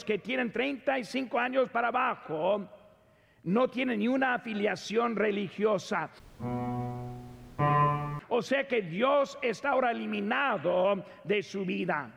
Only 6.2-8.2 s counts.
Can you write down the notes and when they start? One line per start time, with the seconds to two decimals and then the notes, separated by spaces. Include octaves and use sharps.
6.41 B2
7.59 D3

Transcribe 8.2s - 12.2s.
O sea que Dios está ahora eliminado de su vida.